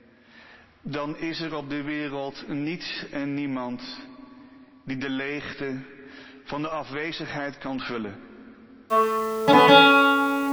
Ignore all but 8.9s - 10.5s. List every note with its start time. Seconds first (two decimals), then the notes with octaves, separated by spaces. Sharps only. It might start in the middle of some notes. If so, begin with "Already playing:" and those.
Already playing: A3
9.48 C#4
9.53 B3
9.68 C#4